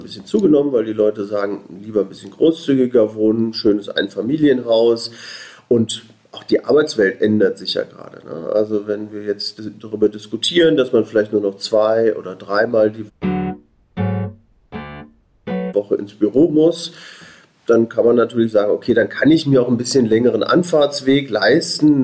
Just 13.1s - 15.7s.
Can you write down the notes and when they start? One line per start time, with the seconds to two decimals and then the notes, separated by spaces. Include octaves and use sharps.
13.22 E2 D3 F#3 A3
13.97 G#2 F#3 A3
14.72 D2 D3 A3
15.47 D3 F#3 A3 B4